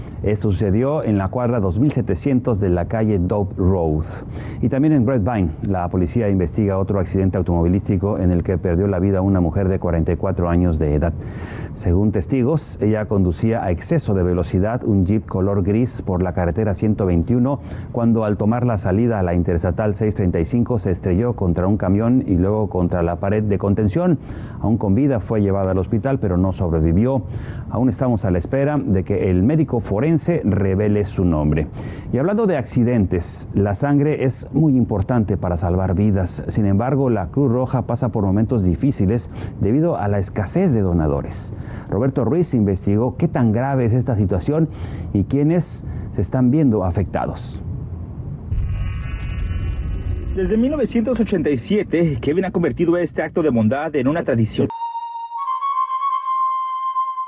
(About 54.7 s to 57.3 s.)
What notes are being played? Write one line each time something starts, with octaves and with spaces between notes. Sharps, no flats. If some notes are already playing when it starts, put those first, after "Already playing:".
Already playing: A#5
C#6
C6
C#6
C6
C6
C#6
C6
C6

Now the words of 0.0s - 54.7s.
Esto sucedió en la cuadra 2700 de la calle Dope Road. Y también en Grapevine, la policía investiga otro accidente automovilístico en el que perdió la vida una mujer de 44 años de edad. Según testigos, ella conducía a exceso de velocidad un jeep color gris por la carretera 121 cuando al tomar la salida a la interestatal 635 se estrelló contra un camión y luego contra la pared de contención. Aún con vida fue llevada al hospital pero no sobrevivió. Aún estamos a la espera de que el médico forense revele su nombre. Y hablando de accidentes, la sangre es muy importante para salvar vidas. Sin embargo, la Cruz Roja pasa por momentos difíciles debido a la escasez de Roberto Ruiz investigó qué tan grave es esta situación y quiénes se están viendo afectados. Desde 1987, Kevin ha convertido este acto de bondad en una tradición.